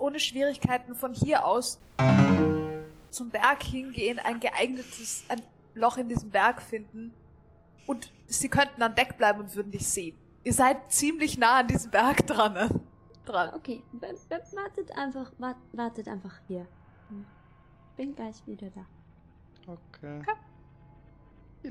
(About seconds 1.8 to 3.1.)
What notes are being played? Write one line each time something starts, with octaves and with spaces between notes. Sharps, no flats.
C3
G2
C#3
F#2
D#3